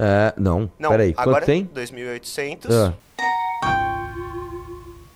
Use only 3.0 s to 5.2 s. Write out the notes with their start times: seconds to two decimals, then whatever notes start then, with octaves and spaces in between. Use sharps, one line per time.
3.19 F#5 A#5
3.62 D#1 G#1 C#2 F4 G5 C#6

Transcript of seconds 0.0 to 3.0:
É, não. Não, Peraí, agora quanto tem? 2.800, Ah.